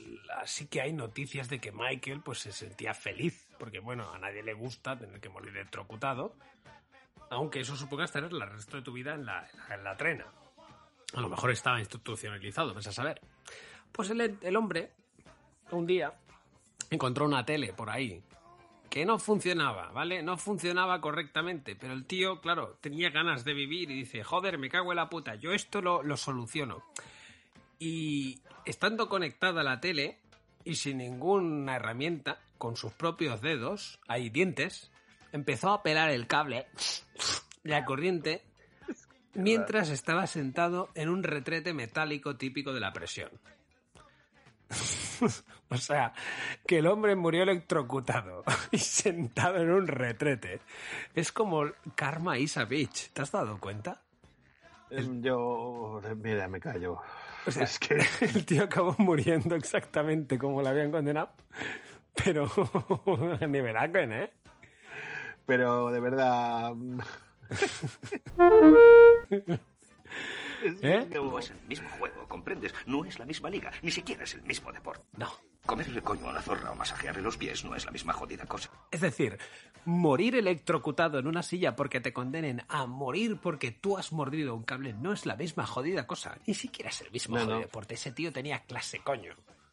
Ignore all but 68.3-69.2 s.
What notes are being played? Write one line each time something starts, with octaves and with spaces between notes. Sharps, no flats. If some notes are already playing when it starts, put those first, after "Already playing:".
F4
A4
D#4
A#4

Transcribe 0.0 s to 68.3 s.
así que hay noticias de que Michael pues, se sentía feliz, porque bueno, a nadie le gusta tener que morir electrocutado, aunque eso suponga estar el resto de tu vida en la, en la trena. A lo mejor estaba institucionalizado, vas a saber. Pues el, el hombre, un día, encontró una tele por ahí que no funcionaba, ¿vale? No funcionaba correctamente, pero el tío, claro, tenía ganas de vivir y dice, joder, me cago en la puta, yo esto lo, lo soluciono. Y estando conectada a la tele y sin ninguna herramienta, con sus propios dedos, hay dientes, empezó a pelar el cable, la corriente, mientras estaba sentado en un retrete metálico típico de la presión. o sea, que el hombre murió electrocutado y sentado en un retrete. Es como Karma Isa Beach. ¿Te has dado cuenta? Yo, mira, me callo. O sea, es que el tío acabó muriendo exactamente como lo habían condenado, pero ni Veraken, ¿eh? Pero de verdad.